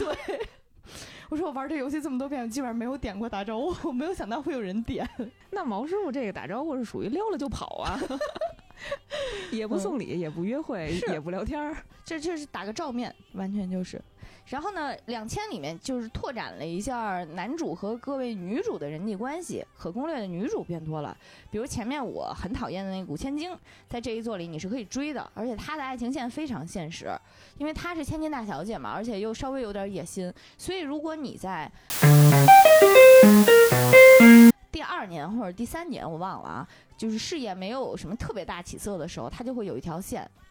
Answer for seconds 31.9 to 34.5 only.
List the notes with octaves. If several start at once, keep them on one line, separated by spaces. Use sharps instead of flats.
D3
C#3
G5
D#5
G4
C5
G#3
A#4
B2
C5
A#3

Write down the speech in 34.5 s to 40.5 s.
第二年或者第三年，我忘了啊，就是事业没有什么特别大起色的时候，她就会有一条线，